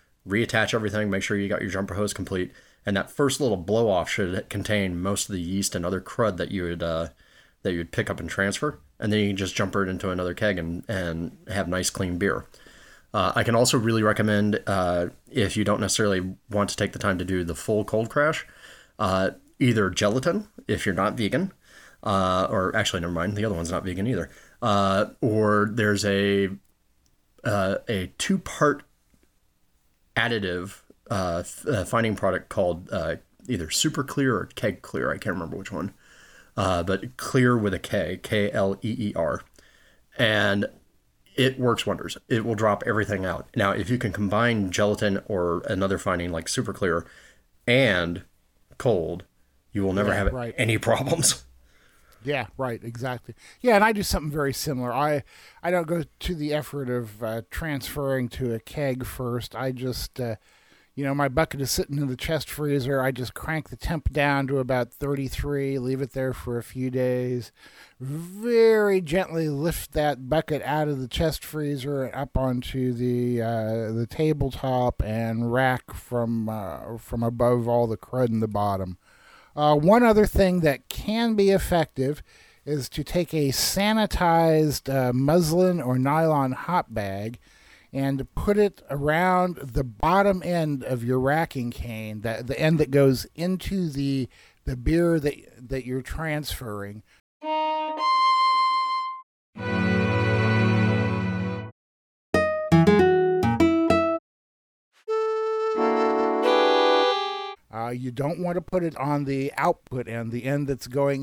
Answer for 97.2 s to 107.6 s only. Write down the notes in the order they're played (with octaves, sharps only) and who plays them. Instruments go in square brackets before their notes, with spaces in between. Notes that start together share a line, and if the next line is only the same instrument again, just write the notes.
[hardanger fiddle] D#4
C6
[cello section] F#2 A2 F#3 A3 B4
[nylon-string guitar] D#5
E3
G#3
F#4
A#2
E4
E5
[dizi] A4
[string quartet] A#3 [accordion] D4 E4 F#4
[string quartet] G4 G#4 [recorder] B4